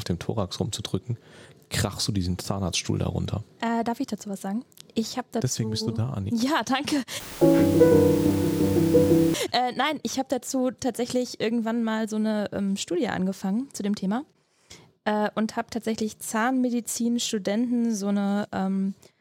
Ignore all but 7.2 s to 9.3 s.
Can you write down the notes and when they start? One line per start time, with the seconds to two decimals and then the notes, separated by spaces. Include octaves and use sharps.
7.41 E3 C#4
7.59 G2
7.75 E3
7.80 B4
7.91 G2 A#4
8.09 E3
8.25 G2
8.43 E3
8.60 G2
8.76 E3
8.93 G2 B4
9.10 E3